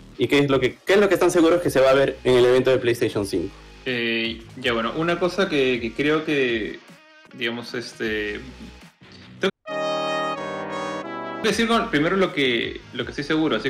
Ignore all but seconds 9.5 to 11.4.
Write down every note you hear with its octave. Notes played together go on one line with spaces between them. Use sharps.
D#3 G3 C#4 D#5
G2 D#3 G3 B3 D#4 C#5
C#5
B2 G3 C#4 E4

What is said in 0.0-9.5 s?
¿Y qué es lo que, qué es lo que están seguros que se va a ver en el evento de PlayStation 5? Eh, ya bueno, una cosa que, creo que, digamos, este... Tengo